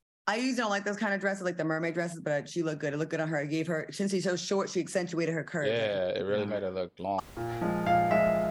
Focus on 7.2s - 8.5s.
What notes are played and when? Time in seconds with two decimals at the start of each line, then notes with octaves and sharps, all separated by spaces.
7.37 A#2
7.61 F3 G#3
7.86 A#2 F5
8.11 F3 G#3 E5